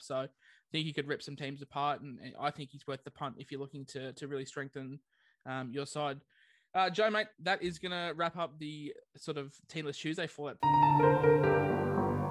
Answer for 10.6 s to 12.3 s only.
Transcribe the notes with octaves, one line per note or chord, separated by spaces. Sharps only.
D3 A#5
A#5
A5
D3
A#4
C5
D3
A#4
G2 G4
G1
G1